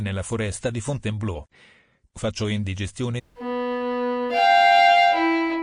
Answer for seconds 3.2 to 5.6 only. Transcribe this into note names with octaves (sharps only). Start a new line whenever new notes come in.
B3
F5 G5
E4